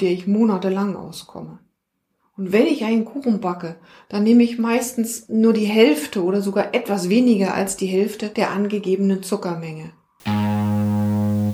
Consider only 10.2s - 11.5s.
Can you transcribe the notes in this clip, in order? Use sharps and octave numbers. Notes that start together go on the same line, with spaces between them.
G#2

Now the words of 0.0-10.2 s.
der ich monatelang auskomme. Und wenn ich einen Kuchen backe, dann nehme ich meistens nur die Hälfte oder sogar etwas weniger als die Hälfte der angegebenen Zuckermenge.